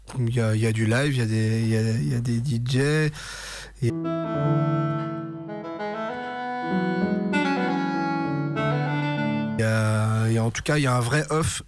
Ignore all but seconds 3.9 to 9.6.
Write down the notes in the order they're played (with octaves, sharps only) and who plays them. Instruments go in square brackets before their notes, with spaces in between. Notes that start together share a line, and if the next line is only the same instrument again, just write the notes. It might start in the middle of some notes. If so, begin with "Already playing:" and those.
Already playing: [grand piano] E3
[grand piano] E3 [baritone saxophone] E4
[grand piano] E3 [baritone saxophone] A3
[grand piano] D3
E3
[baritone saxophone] G#3
E3
G#3
A3
B3
[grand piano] E3
F#3
G#3
[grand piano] F#3 [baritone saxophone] D4
[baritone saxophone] C#4
B3
[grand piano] E3
[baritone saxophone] C#4
[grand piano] E3
D3
[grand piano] D3 [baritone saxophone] A3
[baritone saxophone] B3
D4
D4
[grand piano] A2 [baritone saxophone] D4